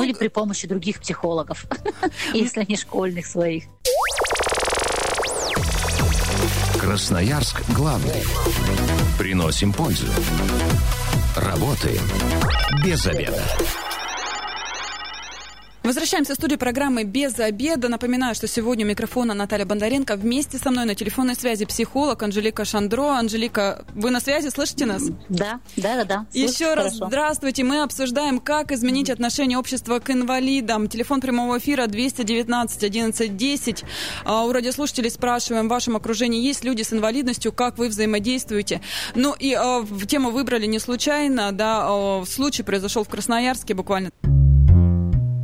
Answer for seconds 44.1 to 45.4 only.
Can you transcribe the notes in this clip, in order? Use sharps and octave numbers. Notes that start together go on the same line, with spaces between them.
C#2
F2
B2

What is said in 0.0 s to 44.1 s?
Ну или при помощи других психологов, если не школьных своих. Красноярск главный. Приносим пользу. Работаем без обеда. Возвращаемся в студию программы «Без обеда». Напоминаю, что сегодня у микрофона Наталья Бондаренко. Вместе со мной на телефонной связи психолог Анжелика Шандро. Анжелика, вы на связи, слышите нас? Да, да, да. да. Еще раз хорошо. здравствуйте. Мы обсуждаем, как изменить отношение общества к инвалидам. Телефон прямого эфира 219 11 10. У радиослушателей спрашиваем, в вашем окружении есть люди с инвалидностью, как вы взаимодействуете? Ну и э, тему выбрали не случайно. Да, э, случай произошел в Красноярске буквально